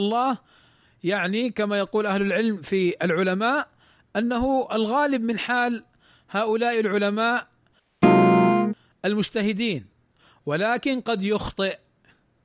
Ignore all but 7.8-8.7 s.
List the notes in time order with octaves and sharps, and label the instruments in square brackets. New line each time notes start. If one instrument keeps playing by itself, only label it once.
[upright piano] C3 D#4 A4 [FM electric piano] F#3 [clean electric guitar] G#3 A#3 [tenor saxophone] F4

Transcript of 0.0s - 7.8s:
الله يعني كما يقول أهل العلم في العلماء أنه الغالب من حال هؤلاء العلماء